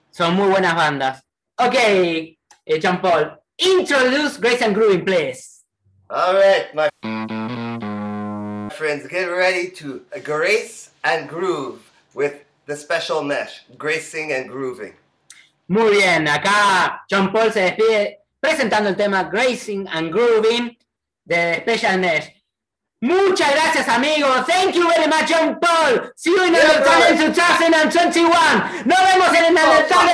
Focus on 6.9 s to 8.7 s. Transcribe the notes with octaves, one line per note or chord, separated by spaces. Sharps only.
A2
A2
B2
A#2
G#2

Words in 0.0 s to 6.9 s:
Son muy buenas bandas. Ok, eh, Jean Paul, introduce Grace and Grooving, please. All right, my